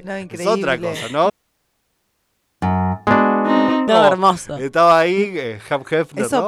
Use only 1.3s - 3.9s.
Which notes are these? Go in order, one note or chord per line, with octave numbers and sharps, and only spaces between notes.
F#2
G#3 B3 D4 F#4
C4 D#4